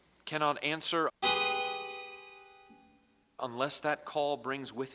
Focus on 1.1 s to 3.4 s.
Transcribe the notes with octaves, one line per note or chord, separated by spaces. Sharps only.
G4 G#4 B4 C6 D#6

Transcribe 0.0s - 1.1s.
cannot answer